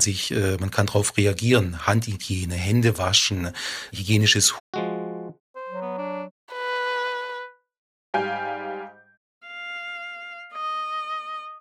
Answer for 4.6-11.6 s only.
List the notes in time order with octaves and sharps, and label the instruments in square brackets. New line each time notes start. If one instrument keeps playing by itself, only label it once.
[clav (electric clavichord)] F3 G#3 F#4
[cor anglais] C5
[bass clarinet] F#3
[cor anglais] B3
D4
[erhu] B4
[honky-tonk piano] G#2 G3 F5 G5 G#5 G6
[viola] F5
D#5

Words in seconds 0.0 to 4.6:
sich, äh, man kann darauf reagieren. Handhygiene, Hände waschen, hygienisches